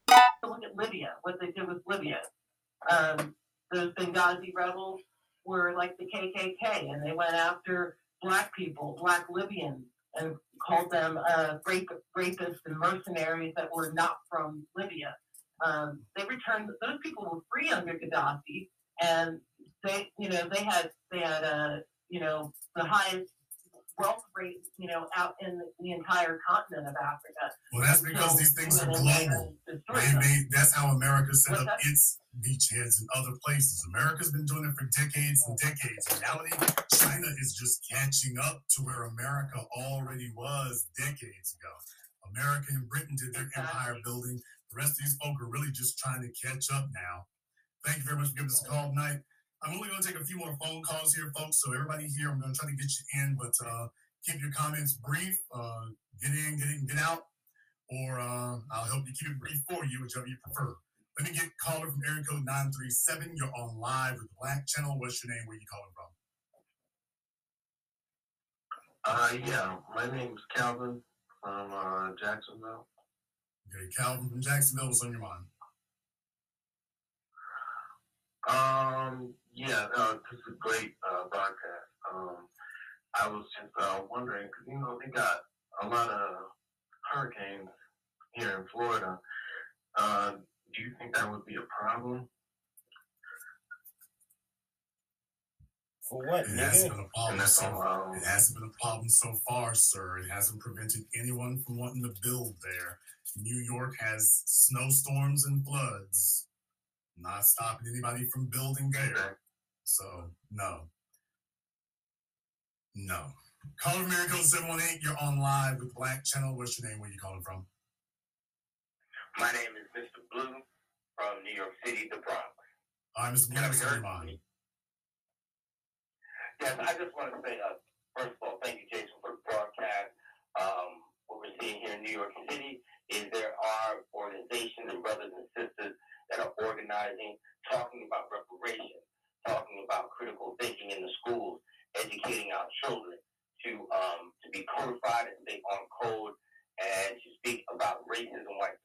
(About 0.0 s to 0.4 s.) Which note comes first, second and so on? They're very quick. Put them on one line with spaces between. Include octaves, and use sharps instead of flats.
D#6 F#5 B5 A5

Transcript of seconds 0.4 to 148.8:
a look at Libya, what they did with Libya. Um, Benghazi rebels were like the KKK, and they went after black people, black Libyans, and called them uh, rape, rapists and mercenaries that were not from Libya. Um, they returned; those people were free under Gaddafi, and they, you know, they had they had uh, you know the highest wealth rate, you know, out in the, the entire continent of Africa. Well, that's because So, these things are global. they They, that's how America set What's up that? its beachheads in other places. America's been doing it for decades and decades. In reality, China is just catching up to where America already was decades ago. America and Britain did their empire building. The rest of these folk are really just trying to catch up now. Thank you very much for giving us a call tonight. I'm only going to take a few more phone calls here, folks. So everybody here, I'm going to try to get you in, but uh, keep your comments brief. Uh, get in, get in, get out, or uh, I'll help you keep it brief for you, whichever you prefer. Let me get caller from area code 937. You're on live with the Black Channel. What's your name? Where you calling from? Uh, yeah, my name's Calvin from uh, Jacksonville. Okay, Calvin from Jacksonville. What's on your mind? Um, yeah, no, this is a great uh, broadcast. Um, I was just uh, wondering because you know they got a lot of hurricanes here in Florida. Uh, do you think that would be a problem? For what, It hasn't been a problem And so far. It hasn't been a problem so far, sir. It hasn't prevented anyone from wanting to build there. New York has snowstorms and floods, not stopping anybody from building there. So no, no. Caller from area seven one eight. You're on live with Black Channel. What's your name? Where you calling from? My name is Mr. Blue from New York City, the Bronx. All right, Mr. Blue. What's your mind? Yes, I just want to say, uh, first of all, thank you, Jason, for the broadcast. Um, what we're seeing here in New York City is there are organizations and brothers and sisters that are organizing, talking about reparations, talking about critical thinking in the schools, educating our children to um, to be codified and stay on code, and to speak about racism, white